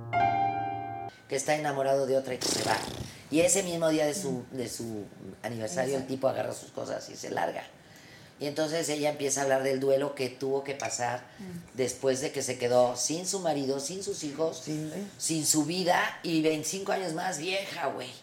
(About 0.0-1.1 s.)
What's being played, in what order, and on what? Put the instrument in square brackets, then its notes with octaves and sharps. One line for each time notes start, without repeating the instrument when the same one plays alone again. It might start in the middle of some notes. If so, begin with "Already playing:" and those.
Already playing: [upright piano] A#2
F5
G5